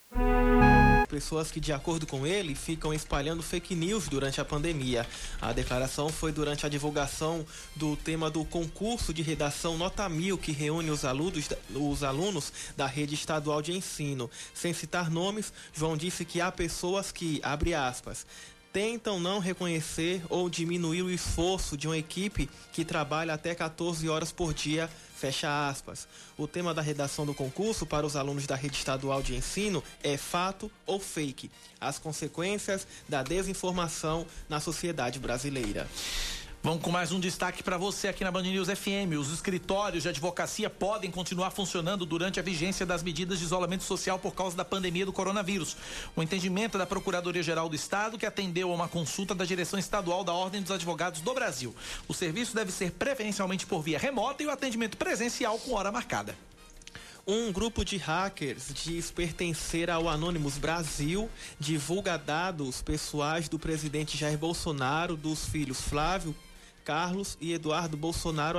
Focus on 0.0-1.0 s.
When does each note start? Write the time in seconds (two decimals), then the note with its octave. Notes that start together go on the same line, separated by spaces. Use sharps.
0.15 D1 B3 G#4
0.61 C#2 G#5